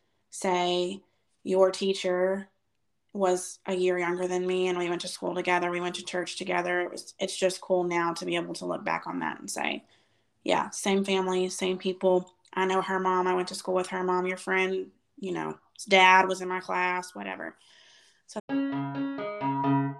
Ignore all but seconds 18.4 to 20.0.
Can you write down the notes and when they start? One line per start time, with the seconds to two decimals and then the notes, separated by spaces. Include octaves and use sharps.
18.49 C#4
18.72 C#3
18.95 C#4
19.18 G#3
19.41 C#3
19.64 C#3